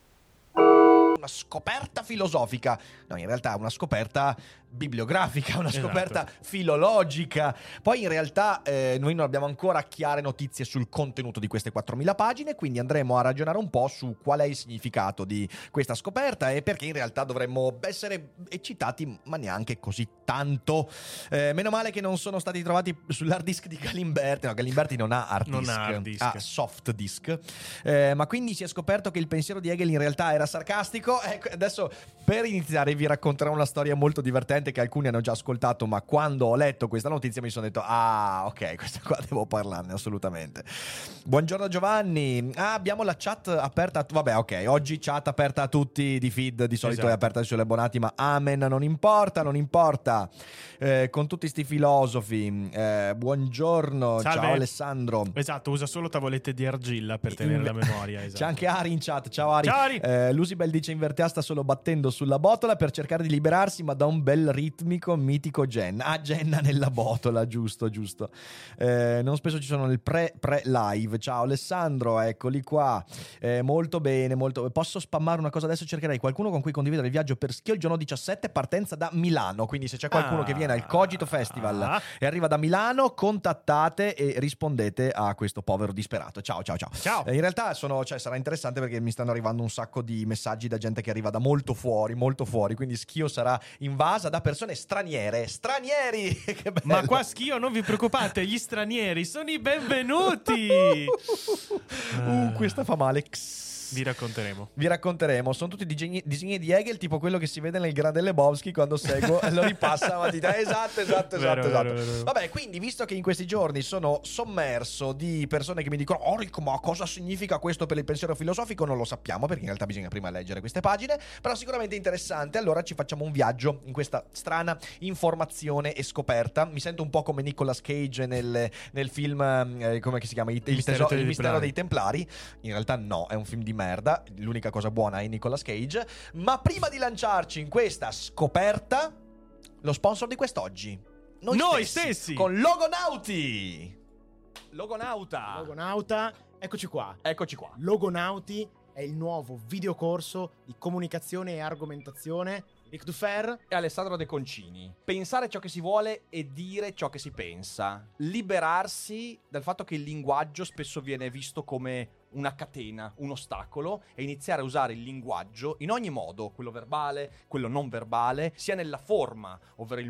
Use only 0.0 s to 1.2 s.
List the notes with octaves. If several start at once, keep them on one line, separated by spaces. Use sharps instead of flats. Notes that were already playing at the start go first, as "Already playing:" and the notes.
E4 G#4 A#4 F#5 B5